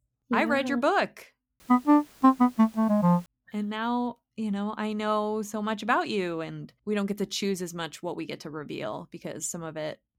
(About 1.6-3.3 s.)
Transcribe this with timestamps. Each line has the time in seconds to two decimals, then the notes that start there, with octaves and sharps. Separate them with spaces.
1.70 B3
1.88 D4
2.24 C4
2.41 B3
2.59 A3
2.77 A3
2.90 G#3
3.03 F3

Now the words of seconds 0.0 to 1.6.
Yeah. I read your book